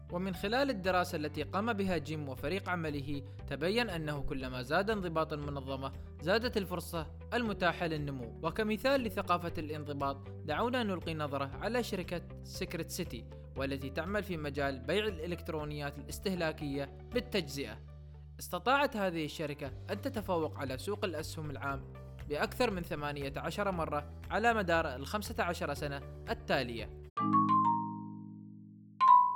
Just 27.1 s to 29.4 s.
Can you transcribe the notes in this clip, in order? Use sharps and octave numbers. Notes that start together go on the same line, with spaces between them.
A2 E3 G#3 C4 D#4 D6
C#6
C6
A#5
C6
B5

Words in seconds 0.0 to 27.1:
ومن خلال الدراسة التي قام بها جيم وفريق عمله تبين أنه كلما زاد انضباط المنظمة زادت الفرصة المتاحة للنمو. وكمثال لثقافة الانضباط دعونا نلقي نظرة على شركة Circuit City والتي تعمل في مجال بيع الإلكترونيات الاستهلاكية بالتجزئة. استطاعت هذه الشركة أن تتفوق على سوق الأسهم العام بأكثر من 18 مرة على مدار ال 15 سنة التالية.